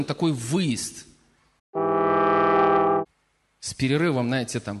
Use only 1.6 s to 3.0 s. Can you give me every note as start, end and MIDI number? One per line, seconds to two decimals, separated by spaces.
1.77 3.03 44
1.77 3.03 52
1.77 3.03 67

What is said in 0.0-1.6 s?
такой выезд